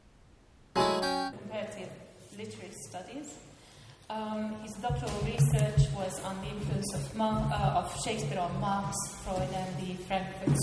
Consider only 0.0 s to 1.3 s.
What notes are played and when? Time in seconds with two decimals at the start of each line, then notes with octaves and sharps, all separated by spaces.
0.76 F#3 G#3 A3 E4 G#5
1.02 C#4 G5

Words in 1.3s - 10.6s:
Comparative Literary Studies. Um, his doctoral research was on the influence of, uh, of Shakespeare on Marx, Freud, and the Frankfurt